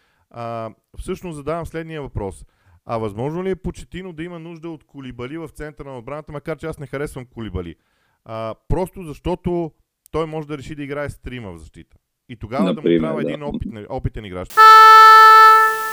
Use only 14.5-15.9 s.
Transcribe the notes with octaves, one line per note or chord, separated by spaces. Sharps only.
A4